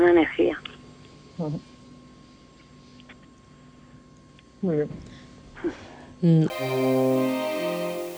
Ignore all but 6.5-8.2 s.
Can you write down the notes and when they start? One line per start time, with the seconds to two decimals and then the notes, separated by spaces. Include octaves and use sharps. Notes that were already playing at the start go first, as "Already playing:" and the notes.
Already playing: F4 C5 D#5 G5
6.61 C3
7.09 A3 D#4 G4 C5 D#5
7.58 F3